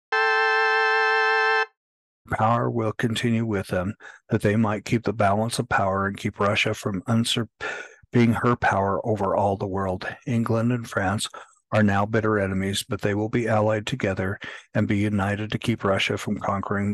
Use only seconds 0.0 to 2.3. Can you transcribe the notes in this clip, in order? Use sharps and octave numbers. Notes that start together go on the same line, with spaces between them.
A4 G5 C6 E6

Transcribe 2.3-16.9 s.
power will continue with them, that they might keep the balance of power and keep Russia from usurping being her power over all the world. England and France are now bitter enemies, but they will be allied together and be united to keep Russia from conquering